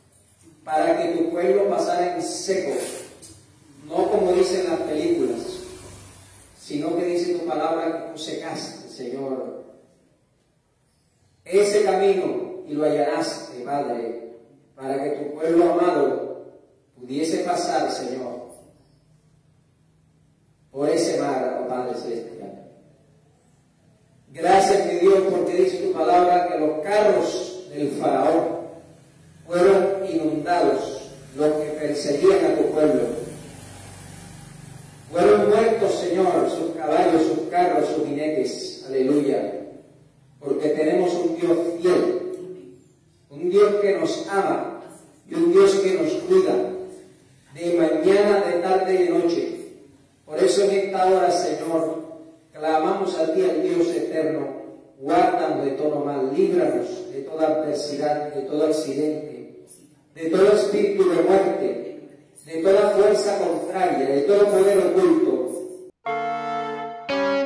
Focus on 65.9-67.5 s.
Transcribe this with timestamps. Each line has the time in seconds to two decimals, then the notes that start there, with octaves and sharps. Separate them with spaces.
66.06 D3 A#3 A4 F5 C#6
67.10 G3 C#4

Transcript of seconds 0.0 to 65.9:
para que tu pueblo pasara en seco, no como dicen las películas, sino que dice tu palabra que tú secaste, Señor, ese camino y lo allanaste, Padre, para que tu pueblo amado pudiese pasar, Señor, por ese mar, oh Padre Celestial. Gracias, mi Dios, porque dice tu palabra que los carros del faraón fueron inundados, los que perseguían a tu pueblo. Fueron muertos, Señor, sus caballos, sus carros, sus jinetes. Aleluya. Porque tenemos un Dios fiel, un Dios que nos ama y un Dios que nos cuida de mañana, de tarde y de noche. Por eso en esta hora, Señor, clamamos a ti, al Dios eterno, guárdanos de todo mal, líbranos de toda adversidad, de todo accidente, de todo espíritu de muerte, de toda fuerza contraria, de todo poder oculto,